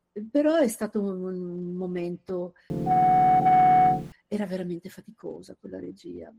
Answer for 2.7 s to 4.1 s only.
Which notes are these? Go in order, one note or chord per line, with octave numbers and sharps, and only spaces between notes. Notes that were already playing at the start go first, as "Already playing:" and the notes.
Already playing: D#2 C#3 F3 A3
F#5
F#5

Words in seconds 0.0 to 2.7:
però è stato un momento